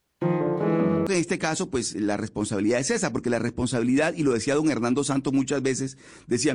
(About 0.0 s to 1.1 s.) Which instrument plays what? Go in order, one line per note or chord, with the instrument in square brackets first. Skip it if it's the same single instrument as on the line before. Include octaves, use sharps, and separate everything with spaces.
[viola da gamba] D#3 [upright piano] F3
[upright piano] D3
[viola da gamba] E3 [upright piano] G#3
[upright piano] F#2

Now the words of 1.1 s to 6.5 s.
que en este caso, pues la responsabilidad es esa, porque la responsabilidad, y lo decía don Hernando Santos muchas veces, decía,